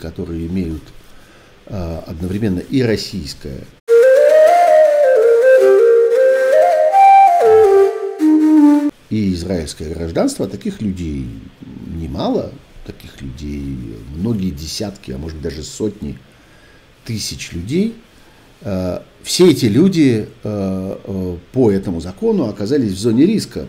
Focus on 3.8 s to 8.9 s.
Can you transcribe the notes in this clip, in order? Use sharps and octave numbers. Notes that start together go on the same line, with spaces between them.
A#4
C5
D5
D#5
F5
D#5
D5
C5
A4
A#4
C5
G4
A#4
A#4
C5
D#5
F5
D#5
G5
F5
A#4
A4
G4
D#4
D#4
D4